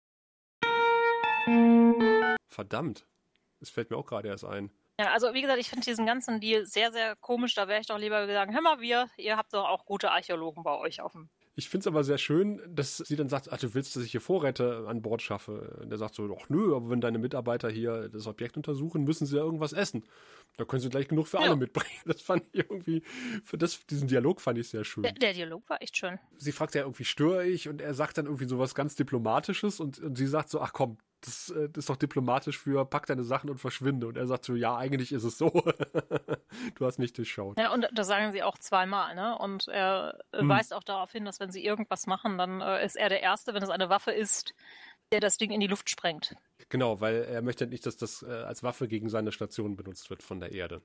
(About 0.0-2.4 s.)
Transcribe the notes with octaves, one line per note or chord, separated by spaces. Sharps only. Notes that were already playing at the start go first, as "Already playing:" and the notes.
A#4
A5
A#3
A4
F#5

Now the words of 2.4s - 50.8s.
Verdammt. Das fällt mir auch gerade erst ein. Ja, also wie gesagt, ich finde diesen ganzen Deal sehr, sehr komisch. Da wäre ich doch lieber gesagt, hör mal, wir, ihr habt doch auch gute Archäologen bei euch auf dem ich finde es aber sehr schön, dass sie dann sagt, ach, du willst, dass ich hier Vorräte an Bord schaffe. Und der sagt so, ach nö, aber wenn deine Mitarbeiter hier das Objekt untersuchen, müssen sie ja irgendwas essen. Da können sie gleich genug für ja. alle mitbringen. Das fand ich irgendwie, für das, diesen Dialog fand ich sehr schön. Der, der Dialog war echt schön. Sie fragt ja irgendwie, störe ich? Und er sagt dann irgendwie sowas ganz Diplomatisches und, und sie sagt so, ach komm, das, äh, das ist doch diplomatisch für pack deine Sachen und verschwinde. Und er sagt so, ja, eigentlich ist es so. du hast mich durchschaut. Ja, und das sagen sie auch zweimal, ne? Und er hm. weist auch darauf hin, dass wenn sie irgendwas machen, dann äh, ist er der Erste, wenn es eine Waffe ist, der das Ding in die Luft sprengt. Genau, weil er möchte nicht, dass das äh, als Waffe gegen seine Station benutzt wird von der Erde.